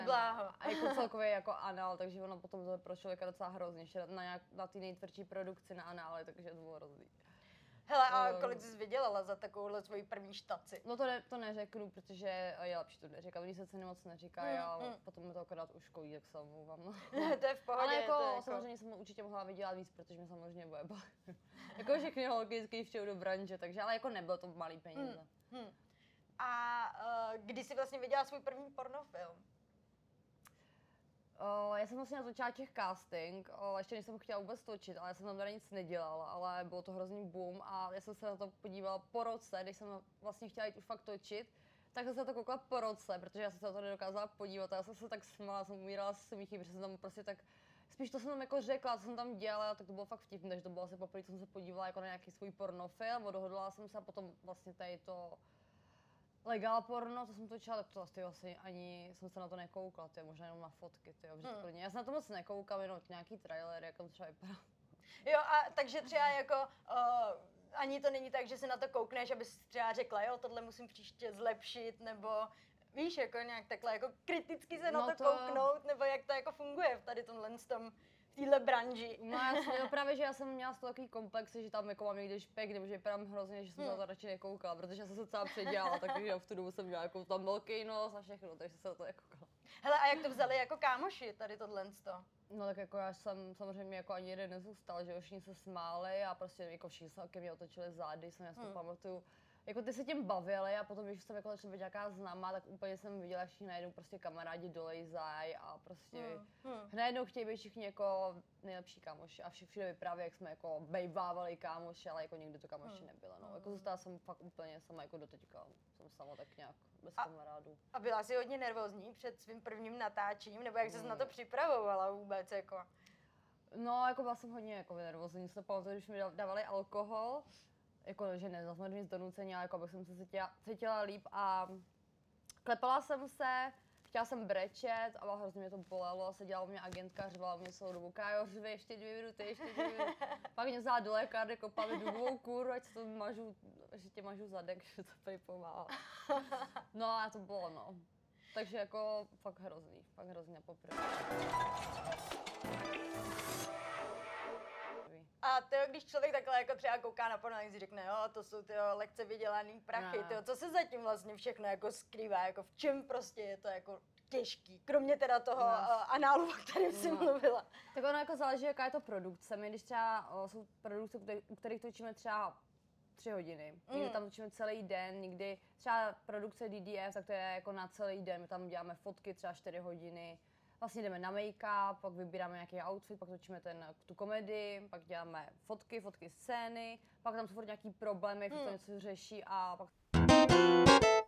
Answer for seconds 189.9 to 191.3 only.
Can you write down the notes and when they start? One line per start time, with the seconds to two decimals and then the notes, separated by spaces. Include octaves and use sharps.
190.14 E2 G#2
190.29 C4 D#4
190.49 F3 B3 C4 F4 F#4 B4
190.86 F#2 C#4 G4 A#4 C5 G#5
191.02 A4 E5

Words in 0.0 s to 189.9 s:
bláho. A jako celkově jako anal, takže ono potom to pro člověka docela hrozně, na, nějak, na ty nejtvrdší produkci na anále, takže to bylo hrozný. Hele, a Eh. kolik jsi vydělala za takovouhle svoji první štaci? No to, ne, to neřeknu, protože je lepší to neříkat, oni se ceny moc neříkají Mm, a mm. potom mi to akorát uškolí, tak se omlouvám. No. to je v pohodě. Ale jako, to je jako... samozřejmě jsem určitě mohla vydělat víc, protože mě samozřejmě bude jako všechny holky vždycky do branže, takže ale jako nebylo to malý peníze. Hm. A uh, kdy jsi vlastně viděla svůj první pornofilm? O, já jsem vlastně natočila těch casting, o, ještě než jsem chtěla vůbec točit, ale já jsem tam teda nic nedělala, ale bylo to hrozný boom a já jsem se na to podívala po roce, když jsem vlastně chtěla jít už fakt točit, tak jsem se na to koukala po roce, protože já jsem se na to nedokázala podívat a já jsem se tak smála, jsem umírala s smíchy, protože jsem tam prostě tak Spíš to jsem tam jako řekla, co jsem tam dělala, tak to bylo fakt vtipné, takže to bylo asi poprvé, co jsem se podívala jako na nějaký svůj pornofilm, odhodlala jsem se a potom vlastně tady to legál porno, to jsem točila, tak to asi asi ani jsem se na to nekoukala, to je možná jenom na fotky, ty, že to Hmm. Já se na to moc nekoukám, jenom nějaký trailer, jak to třeba vypadá. Jo, a takže třeba jako uh, ani to není tak, že se na to koukneš, abys třeba řekla, jo, tohle musím příště zlepšit, nebo víš, jako nějak takhle jako kriticky se na No to, to- kouknout, nebo jak to jako funguje v tady tomhle tom, v téhle branži. No jasně, no právě, že já jsem měla z toho takový komplexy, že tam jako mám někdy špek, nebo že vypadám hrozně, že jsem se na to radši nekoukala, protože já jsem se celá předělala, takže v tu dobu jsem měla jako tam velký nos a všechno, takže jsem se na to nekoukala. Hele, a jak to vzali jako kámoši tady tohle to? No tak jako já jsem samozřejmě jako ani jeden nezůstal, že všichni se smáli a prostě jako všichni se ke mně otočili zády, jsem já si to Hmm. pamatuju. Jako ty se tím bavili a potom, když jsem jako začala být nějaká známá, tak úplně jsem viděla, jak všichni najednou prostě kamarádi dolejzají a prostě Hmm, hmm. najednou chtějí být všichni jako nejlepší kámoši a všichni všude vyprávějí, jak jsme jako bejvávali kámoši, ale jako nikdy to kámoši Hmm. nebylo. No. Jako zůstala jsem fakt úplně sama jako doteďka, jsem sama tak nějak bez A- kamarádů. A byla jsi hodně nervózní před svým prvním natáčením, nebo jak jsi Hmm. na to připravovala vůbec, jako? No, jako byla jsem hodně jako nervózní, se to pamatuju, když mi dávali alkohol, jako, že ne, zase nic donucení, ale jako abych jsem se cítila, cítila líp a klepala jsem se, chtěla jsem brečet a hrozně mě to bolelo, seděla u mě agentka, řvala mě celou dobu, Kájo, řve ještě dvě minuty, ještě dvě minuty. Pak mě vzala do lékárny, kopala mi dubovou kůru, ať se to mažu, že tě mažu zadek, že to prý pomáhá. No a to bylo, no. Takže jako fakt hrozný, fakt hrozný na poprvé. A to, když člověk takhle jako třeba kouká na porno, tak si řekne, jo, to jsou ty lehce vydělaný prachy, No. tyjo, co se zatím vlastně všechno jako skrývá, jako v čem prostě je to jako těžký, kromě teda toho No. uh, análu, o kterém No. mluvila. Tak ono jako záleží, jaká je to produkce. My když třeba o, jsou produkce, u kterých točíme třeba tři hodiny. Někdy Mm. tam točíme celý den, někdy třeba produkce DDF, tak to je jako na celý den. My tam děláme fotky třeba 4 hodiny. Vlastně jdeme na make-up, pak vybíráme nějaký outfit, pak točíme ten, tu komedii, pak děláme fotky, fotky scény, pak tam jsou furt nějaký problémy, furt to něco řeší a pak